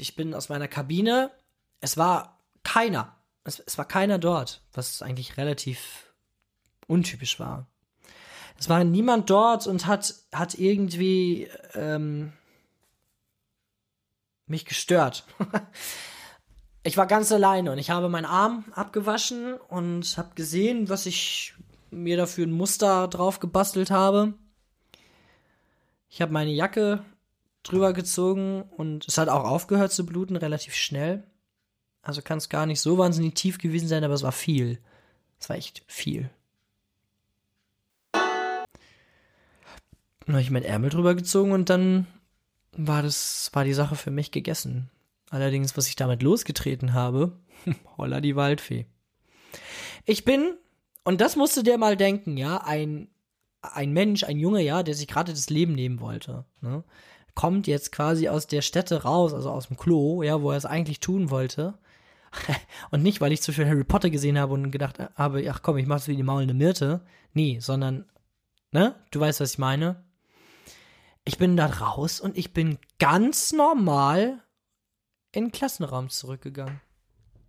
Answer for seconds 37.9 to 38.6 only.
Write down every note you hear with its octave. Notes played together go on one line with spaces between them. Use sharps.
B3 F#4 A4